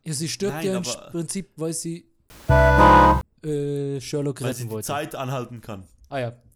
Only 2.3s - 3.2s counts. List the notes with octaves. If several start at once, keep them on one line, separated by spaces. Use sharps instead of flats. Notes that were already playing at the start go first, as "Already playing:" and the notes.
C2 D4 B4 E5
F3 G#3 D#4 B5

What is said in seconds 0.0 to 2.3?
Ja, sie stirbt Nein, ja im Prinzip, weil sie